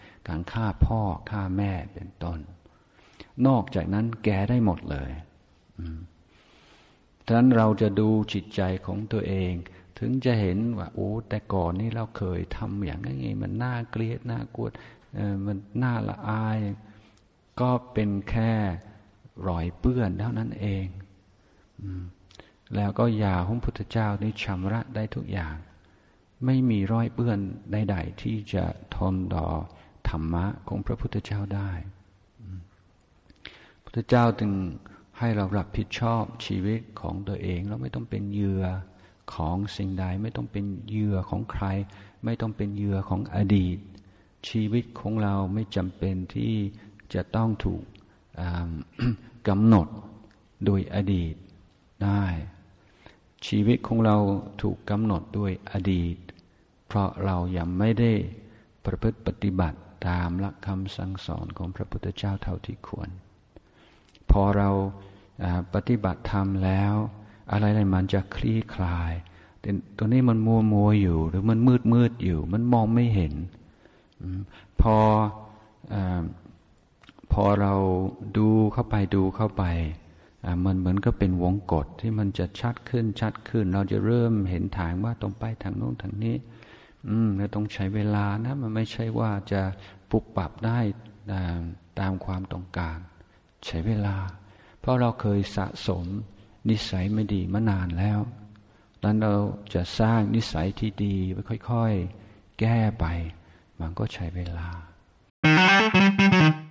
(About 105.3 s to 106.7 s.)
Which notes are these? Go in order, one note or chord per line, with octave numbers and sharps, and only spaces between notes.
D#3
F#3
G3
A3
F#3
G3
G3
F#3
D#3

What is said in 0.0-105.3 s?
การฆ่าพ่อฆ่าแม่เป็นต้นนอกจากนั้นแก้ได้หมดเลยฉะนั้นเราจะดูจิตใจของตัวเองถึงจะเห็นว่าโอ้แต่ก่อนนี้เราเคยทำอย่างนี้มันน่าเกลียดน่ากลัวมันน่าละอายก็เป็นแค่รอยเปื้อนเท่านั้นเองแล้วก็ยาของพุทธเจ้านี่ชำระได้ทุกอย่างไม่มีรอยเปื้อนใดๆที่จะทนต่อธรรมะของพระพุทธเจ้าได้พุทธเจ้าจึงให้เรารับผิดชอบชีวิตของตัวเองแล้วไม่ต้องเป็นเหยื่อของสิ่งใด ไม่ต้องเป็นเหยื่อของใครไม่ต้องเป็นเหยื่อของอดีตชีวิตของเราไม่จำเป็นที่จะต้องถูกกำหนดโดยอดีตได้ชีวิตของเราถูกกำหนดด้วยอดีตเพราะเรายังไม่ได้ประพฤติปฏิบัติตามหลักคำสั่งสอนของพระพุทธเจ้าเท่าที่ควรอเราปฏิบัติธรรมแล้วอะไรอะไรมันจะคลี่คลายแต่ตัวนี้มันมัวมัวอยู่ หรือมันมืดมืดอยู่ มันมองไม่เห็นพออพอเราดูเข้าไปดูเข้าไปมันเหมือนก็เป็นวงกฏที่มันจะชัดขึ้นชัดขึ้น เราจะเริ่มเห็นทางว่าตรงไปทางโน้นทางนี้อืมเราต้องใช้เวลานะ มันไม่ใช่ว่าจะปรับปรับได้ตามความต้องการใช้เวลาเพราะเราเคยสะสมนิสัยไม่ดีมานานแล้วดังนั้นเราจะสร้างนิสัยที่ดีไปค่อยๆ แก้ไปมันก็ใช้เวลา